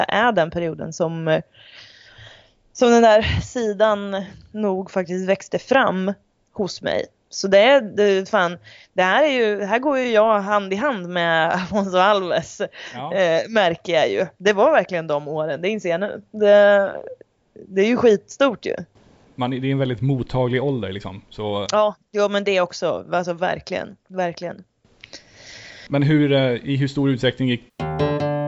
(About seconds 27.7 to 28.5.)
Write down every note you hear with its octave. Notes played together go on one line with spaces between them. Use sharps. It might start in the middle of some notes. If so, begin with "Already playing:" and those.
D#2
D3
D3